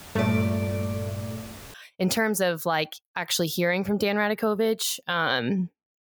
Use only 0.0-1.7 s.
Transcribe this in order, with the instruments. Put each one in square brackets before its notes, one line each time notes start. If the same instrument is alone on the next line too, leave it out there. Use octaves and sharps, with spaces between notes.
[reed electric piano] G2 [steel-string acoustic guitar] A#2 D5 [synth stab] A3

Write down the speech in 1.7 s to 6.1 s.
in terms of like actually hearing from Dan Radakovich, um,